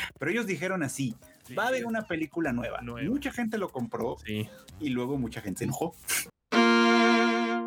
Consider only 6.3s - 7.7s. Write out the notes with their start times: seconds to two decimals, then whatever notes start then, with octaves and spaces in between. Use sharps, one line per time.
6.52 A#3 F4